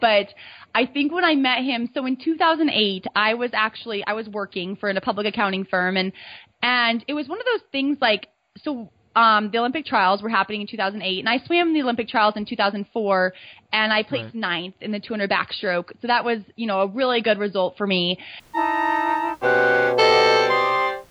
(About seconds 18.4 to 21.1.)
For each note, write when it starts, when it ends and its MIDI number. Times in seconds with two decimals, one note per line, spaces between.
18.55 19.33 63
18.55 19.33 64
18.55 19.33 81
18.55 19.25 82
19.43 20.73 47
19.43 19.89 61
19.43 19.89 67
19.43 19.89 72
19.43 19.88 78
19.43 19.88 90
19.98 20.95 67
19.98 20.45 69
19.98 20.95 72
19.98 20.95 74
19.98 20.36 75
19.98 20.36 78
20.50 20.89 84
20.50 20.88 87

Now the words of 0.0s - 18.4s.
But I think when I met him, so in 2008, I was actually I was working for a public accounting firm, and and it was one of those things like so. Um, the Olympic trials were happening in 2008, and I swam the Olympic trials in 2004, and I placed Right. ninth in the 200 backstroke. So that was, you know, a really good result for me.